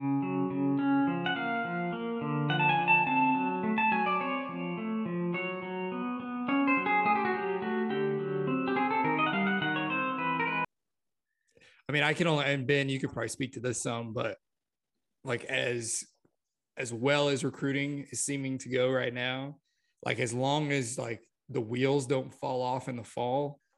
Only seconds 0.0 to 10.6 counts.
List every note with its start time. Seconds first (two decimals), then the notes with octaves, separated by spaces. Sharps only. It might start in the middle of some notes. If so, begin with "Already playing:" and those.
Already playing: C#3
0.22 F#3
0.50 C#3
0.79 C#4
1.07 F3
1.26 F#5
1.36 A#3 F5
1.65 F3
1.93 A#3
2.21 D3
2.49 F3 F#5
2.59 A5
2.69 G#5
2.78 D3
2.88 A5
3.07 C4 A5
3.35 F#3
3.63 A3
3.78 A5
3.92 F#3 G#5
4.06 D5
4.20 C4 C#5
4.49 F3
4.78 A3
5.06 F3
5.34 F#3 C#5
5.62 F#3
5.92 B3
6.20 B3
6.48 C#4 C#5
6.67 C5
6.77 F#3
6.86 G#4
7.05 A3 G#4
7.15 G4
7.25 F#4
7.34 F#3 G4
7.62 A3 F#4
7.90 D3 G4
8.19 F#3
8.47 C4
8.68 G4
8.76 C4 G#4
8.91 A4
9.04 D#3 A#4
9.19 D#5
9.26 F#5
9.33 G3 F5
9.47 F#5
9.61 D#3 F#5
9.76 C#5
9.90 C4 C5
10.18 E3 B4
10.40 A#4
10.47 G#3 B4